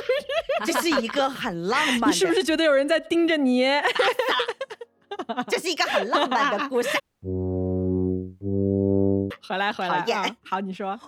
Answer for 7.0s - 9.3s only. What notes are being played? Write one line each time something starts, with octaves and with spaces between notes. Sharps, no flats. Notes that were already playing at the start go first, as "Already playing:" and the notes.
F#2
G2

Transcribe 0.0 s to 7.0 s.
这是一个很浪漫的， 你是不是觉得有人在盯着你？这是一个很浪漫的故事？